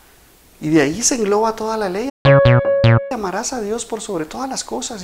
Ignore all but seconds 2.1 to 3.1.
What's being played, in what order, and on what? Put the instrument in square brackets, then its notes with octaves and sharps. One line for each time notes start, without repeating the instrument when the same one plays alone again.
[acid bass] C#3 [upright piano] C#5
[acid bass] B2
[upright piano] C#5
[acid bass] A#2